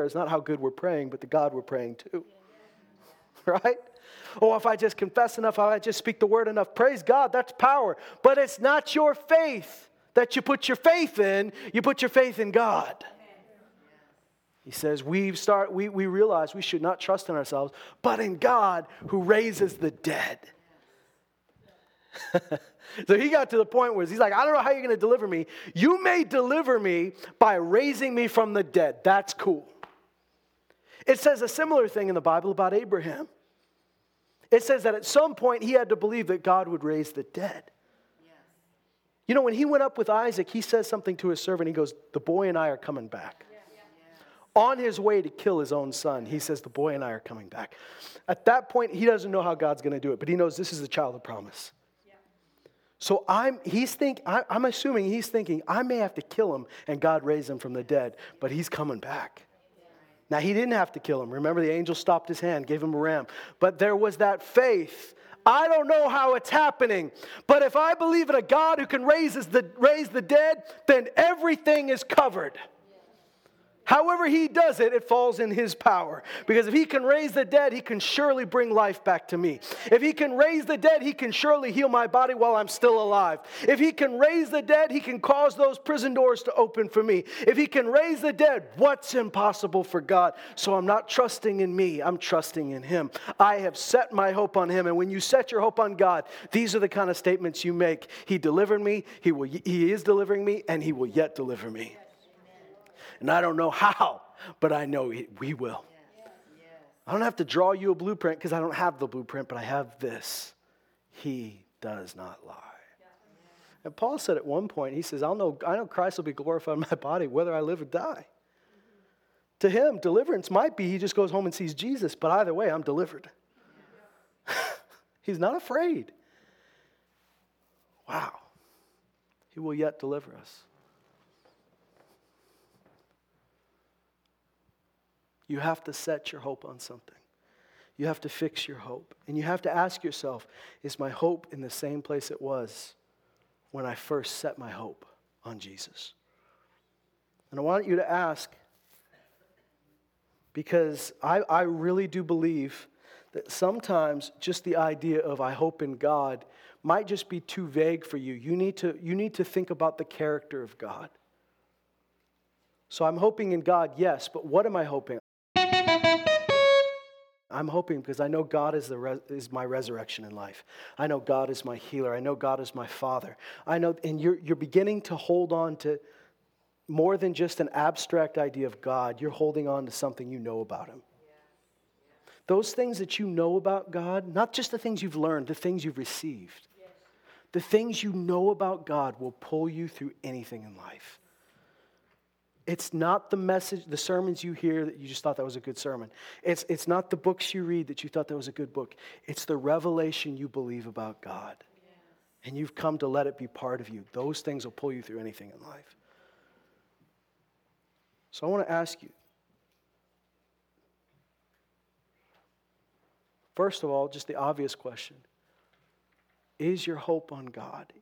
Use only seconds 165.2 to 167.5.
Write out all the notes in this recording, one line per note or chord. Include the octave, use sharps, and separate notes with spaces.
F#4
F#4
E4
E4
D#5
C#5